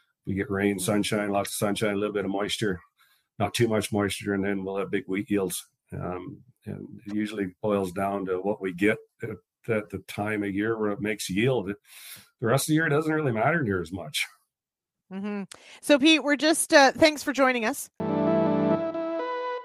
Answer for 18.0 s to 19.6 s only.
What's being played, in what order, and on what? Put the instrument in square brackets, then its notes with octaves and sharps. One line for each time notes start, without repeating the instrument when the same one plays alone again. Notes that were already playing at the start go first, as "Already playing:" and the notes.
Already playing: [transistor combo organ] G2 E3 A3
D4
E4
D4
E4
E4
B4